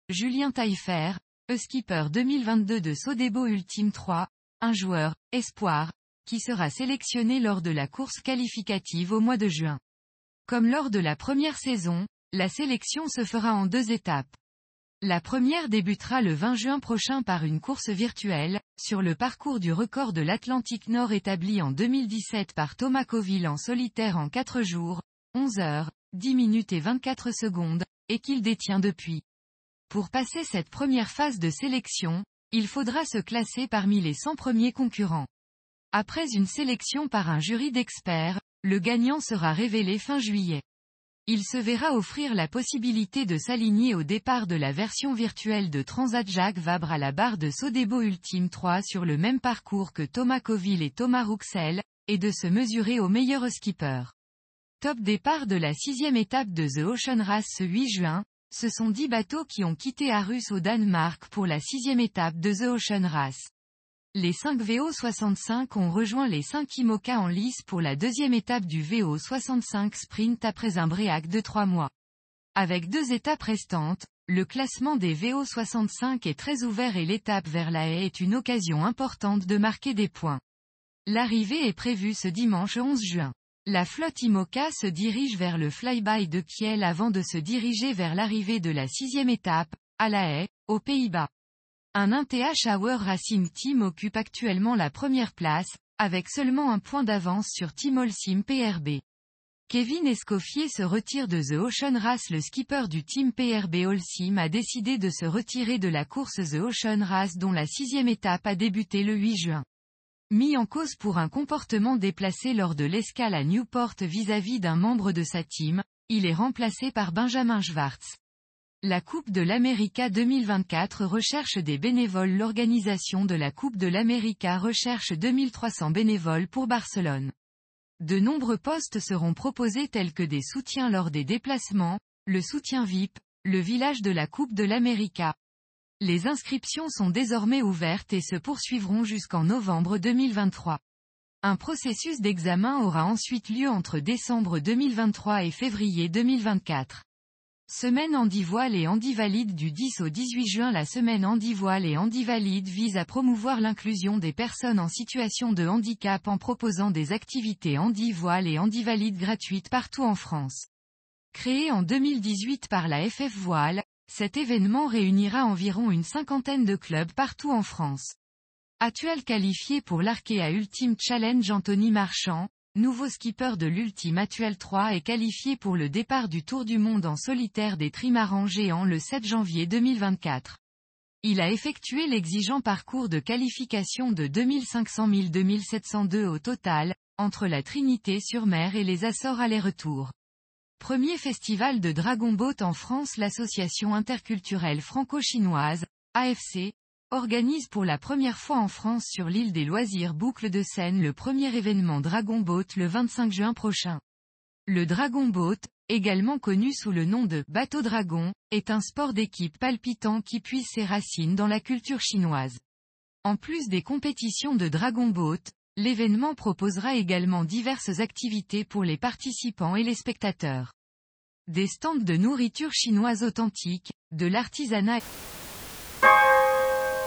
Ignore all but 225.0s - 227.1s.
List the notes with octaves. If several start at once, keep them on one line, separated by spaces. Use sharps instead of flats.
C5 D#5 G#5 C#6